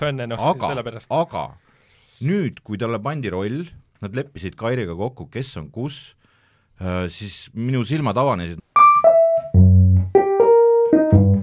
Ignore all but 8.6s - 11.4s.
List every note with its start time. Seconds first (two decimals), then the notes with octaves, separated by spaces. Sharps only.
8.76 D6
9.04 E5
9.54 F#2
10.15 G4
10.40 A#4
10.93 D#4
11.12 G2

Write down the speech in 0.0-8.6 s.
fänne, noh, aga, sellepärast. aga nüüd, kui talle pandi roll, nad leppisid Kairiga kokku, kes on kus, siis minu silmad avanesid,